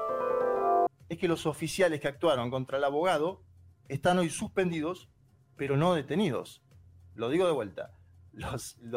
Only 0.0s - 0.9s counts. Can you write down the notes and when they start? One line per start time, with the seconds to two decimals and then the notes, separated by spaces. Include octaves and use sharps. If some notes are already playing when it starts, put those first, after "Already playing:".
Already playing: A4 D5 E5
0.08 B2 C5
0.20 B4
0.30 A4
0.40 B2 G4
0.56 F4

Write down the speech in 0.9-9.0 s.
es que los oficiales que actuaron contra el abogado están hoy suspendidos, pero no detenidos. Lo digo de vuelta. Los,